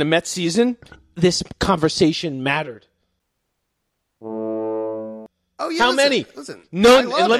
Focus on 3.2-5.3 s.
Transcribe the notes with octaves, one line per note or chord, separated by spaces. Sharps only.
A2